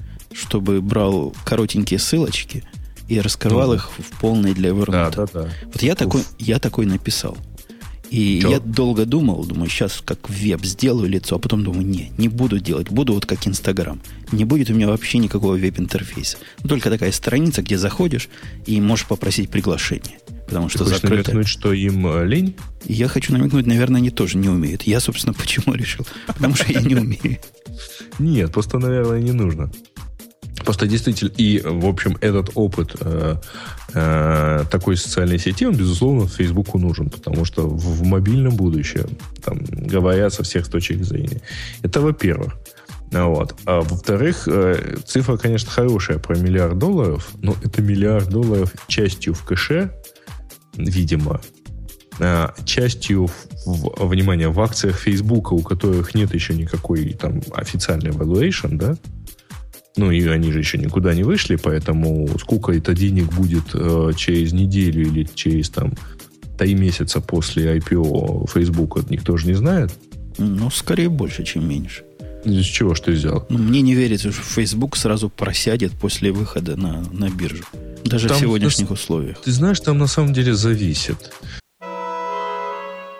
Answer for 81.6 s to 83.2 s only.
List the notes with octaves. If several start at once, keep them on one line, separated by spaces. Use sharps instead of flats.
F#3 E4 B4 E5
G#4 C5
C#5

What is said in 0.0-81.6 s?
чтобы брал коротенькие ссылочки и раскрывал ну, их в полной для Evernote. Да, да, да. Вот я такой, я такой написал. И Че? я долго думал, думаю, сейчас как веб сделаю лицо, а потом думаю, не, не буду делать, буду вот как Инстаграм. Не будет у меня вообще никакого веб-интерфейса. Только такая страница, где заходишь и можешь попросить приглашение. Потому что Ты закрыто. намекнуть, что им э, лень? Я хочу намекнуть, наверное, они тоже не умеют. Я, собственно, почему решил? Потому что я не умею. Нет, просто, наверное, не нужно. Просто действительно, и, в общем, этот опыт э, э, такой социальной сети, он, безусловно, Фейсбуку нужен, потому что в, в мобильном будущем, там, говорят со всех точек зрения. Это во-первых. Вот. А во-вторых, э, цифра, конечно, хорошая про миллиард долларов, но это миллиард долларов частью в кэше, видимо, а, частью, в, внимание, в акциях Фейсбука, у которых нет еще никакой там официальной valuation, да, ну и они же еще никуда не вышли, поэтому сколько это денег будет э, через неделю или через там три месяца после IPO Facebook, никто же не знает. Ну, скорее больше, чем меньше. Из чего что ты взял? Ну, мне не верится, что Facebook сразу просядет после выхода на, на биржу. Даже там, в сегодняшних условиях. Ты знаешь, там на самом деле зависит.